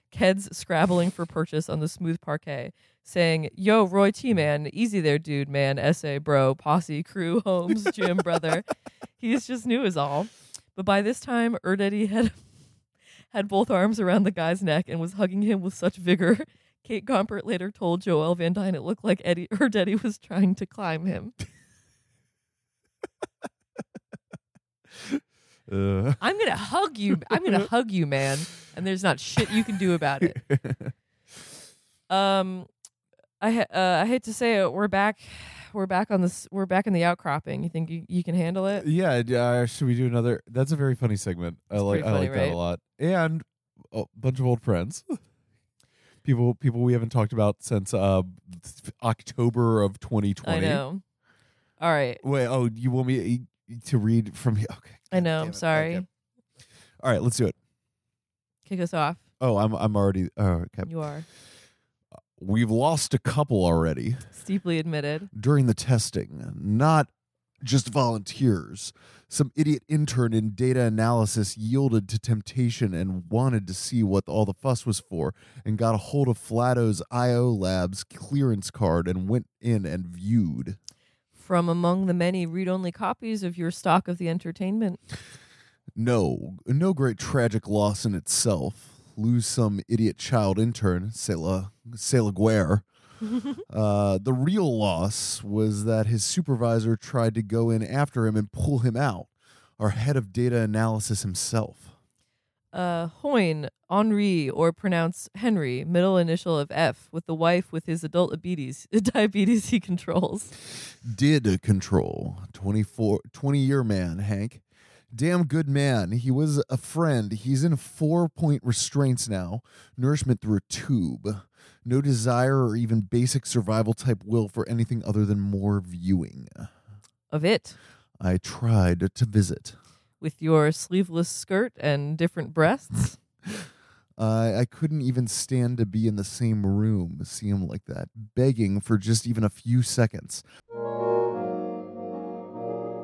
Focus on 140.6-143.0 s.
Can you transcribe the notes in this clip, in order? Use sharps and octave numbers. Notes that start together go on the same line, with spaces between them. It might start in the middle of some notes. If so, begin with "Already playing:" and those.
A#2 G#3 A#4
C#5
F#4 A#4
G#2 F#3 A#3
G#2 F#3 A#3
C#4 F#4
D#4
A#2 F#3 A#3 D#4
D#4 G#4
D#4 G#4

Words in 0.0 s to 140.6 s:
Keds scrabbling for purchase on the smooth parquet, saying, Yo, Roy T man, easy there, dude, man, essay, bro, posse, crew, Holmes, Jim, brother. He's just new as all. But by this time, Erdedy had had both arms around the guy's neck and was hugging him with such vigor. Kate Gompert later told Joelle Van Dyne it looked like Eddie Erdedy was trying to climb him. Uh, I'm gonna hug you. I'm gonna hug you, man. And there's not shit you can do about it. Um, I ha- uh, I hate to say it, we're back. We're back on this. We're back in the outcropping. You think you, you can handle it? yeah. Uh, should we do another? That's a very funny segment. I like. pretty I funny, like that a lot. And a bunch of old friends. People, people we haven't talked about since uh, October of 2020. I know. All right. Wait, oh, you want me to read from here? Okay. I know. I'm sorry. Okay. All right, let's do it. Kick us off. Oh, I'm I'm already. Oh, okay. You are We've lost a couple already Steeply admitted. during the testing. Not just volunteers. Some idiot intern in data analysis yielded to temptation and wanted to see what all the fuss was for, and got a hold of Flato's IO Labs clearance card and went in and viewed. From among the many read-only copies of your stock of the entertainment, No, no great tragic loss in itself. Lose some idiot child intern, Sela, Sela Guerre. uh, the real loss was that his supervisor tried to go in after him and pull him out. Our head of data analysis himself. uh, Hoyne, Henri, or pronounce Henry, middle initial of F, with the wife with his adult diabetes, diabetes he controls. Did control. 24, 20 year man, Hank. Damn good man. He was a friend. He's in four point restraints now. Nourishment through a tube. No desire or even basic survival type will for anything other than more viewing. Of it, I tried to visit. with your sleeveless skirt and different breasts. I I couldn't even stand to be in the same room, see him like that, begging for just even a few seconds.